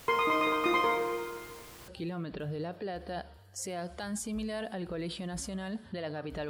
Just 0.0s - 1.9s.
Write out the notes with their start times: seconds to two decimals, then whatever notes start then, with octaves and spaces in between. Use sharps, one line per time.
0.08 A#4 C6
0.19 D#6
0.27 D#4 C6
0.41 D#6
0.47 A#4
0.52 C6
0.64 F4 D#6
0.74 C6
0.84 A#4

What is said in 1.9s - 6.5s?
kilómetros de La Plata, sea tan similar al Colegio Nacional de la capital